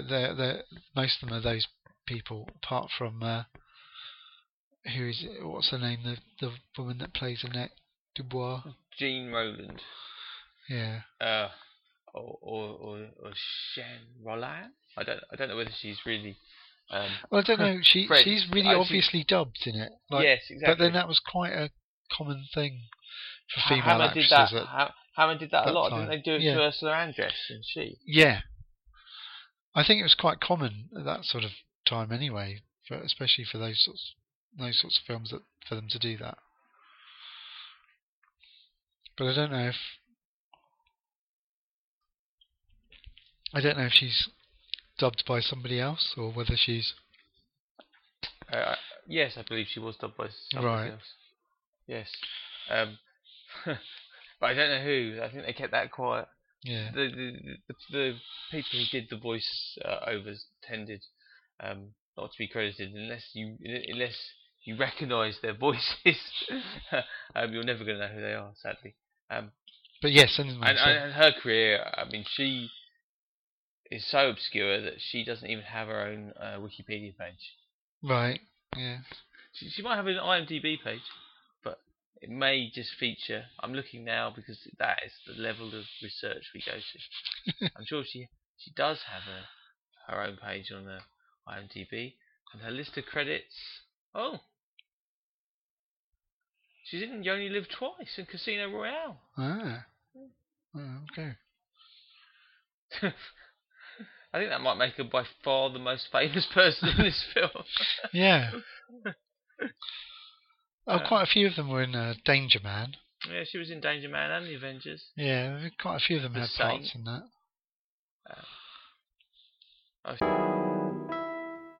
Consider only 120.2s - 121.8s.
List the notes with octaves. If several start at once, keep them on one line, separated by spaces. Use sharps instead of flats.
D#3 F#3 G3 B3 E4 G#4
E4 E5